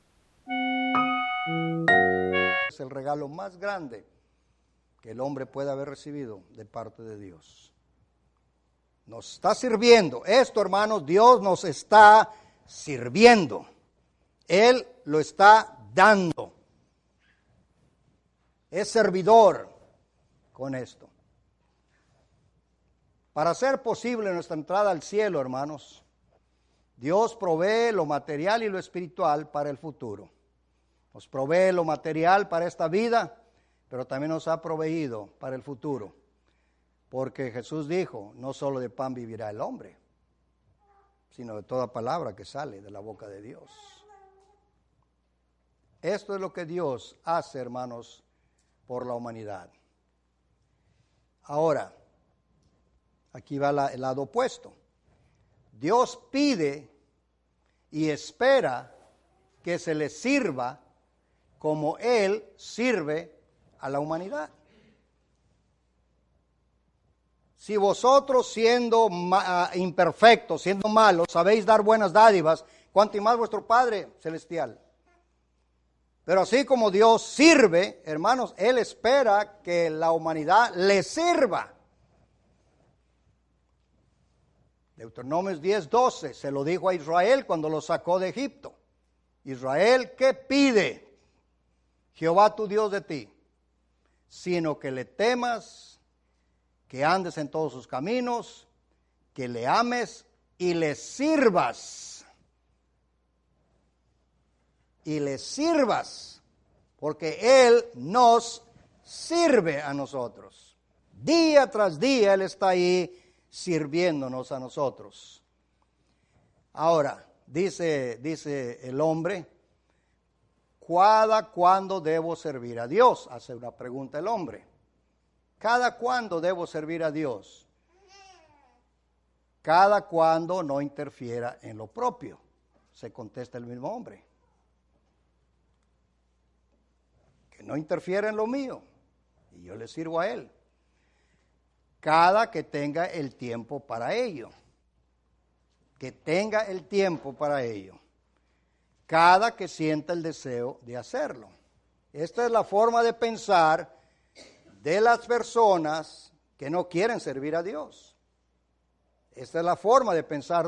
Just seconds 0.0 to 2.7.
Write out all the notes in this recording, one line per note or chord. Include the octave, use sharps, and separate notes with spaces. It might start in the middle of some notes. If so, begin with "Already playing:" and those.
C4 F#5
D#6
E3
F#2 F5 F#5 A#6
C#5